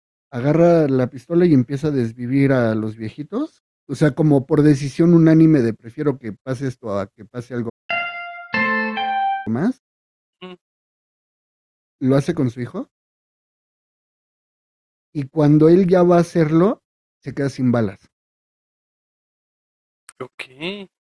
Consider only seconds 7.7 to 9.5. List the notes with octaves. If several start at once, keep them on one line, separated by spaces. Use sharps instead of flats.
F5
A3 A4 C5
G5